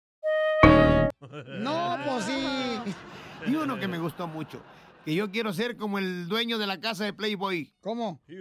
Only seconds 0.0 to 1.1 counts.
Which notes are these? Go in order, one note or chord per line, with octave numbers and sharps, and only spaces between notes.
D#5
D#1 D2 C#4 D#4 C#5